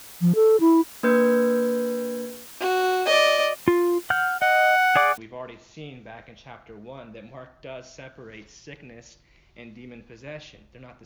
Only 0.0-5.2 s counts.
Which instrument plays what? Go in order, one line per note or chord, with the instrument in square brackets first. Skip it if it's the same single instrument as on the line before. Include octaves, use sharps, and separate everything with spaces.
[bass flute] F3
A4
E4
[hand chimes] A#3 D4 B4 G6 G#6
[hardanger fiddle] F#4
D5 D#5
[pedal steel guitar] F4
F#5 F6 G6
[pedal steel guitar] D#5 [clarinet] F#5
[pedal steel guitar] G#4 D5 D6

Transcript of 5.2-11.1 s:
we've already seen back in chapter 1 that Mark does separate sickness and demon possession. They're not the